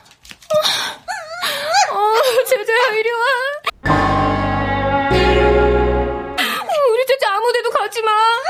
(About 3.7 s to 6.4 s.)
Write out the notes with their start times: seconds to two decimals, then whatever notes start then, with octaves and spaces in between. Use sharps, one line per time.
3.86 G1 D3 D#3 C#4 C6 A6
5.11 B1 G#3 F4 F#4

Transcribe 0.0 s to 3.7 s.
어, 제재야, 이리 와.